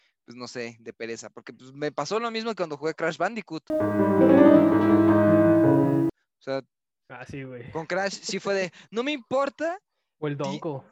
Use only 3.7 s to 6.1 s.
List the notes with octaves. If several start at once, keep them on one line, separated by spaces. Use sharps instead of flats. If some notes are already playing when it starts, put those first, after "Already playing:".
Already playing: D#4
G#2
G3
E3 C4
C#4
G#2 D4
D#4
E3 E4
G#2
E4
G#2
G#2 D#4
E3
E3
C#3
E3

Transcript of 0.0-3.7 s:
pues no sé, de pereza. Porque pues, me pasó lo mismo que cuando jugué Crash Bandicoot.